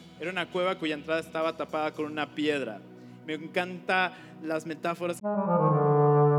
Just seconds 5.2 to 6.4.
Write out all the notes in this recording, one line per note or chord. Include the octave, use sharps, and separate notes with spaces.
G#3
G3
F3
D#3
D3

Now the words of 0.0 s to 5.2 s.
Era una cueva cuya entrada estaba tapada con una piedra. Me encanta las metáforas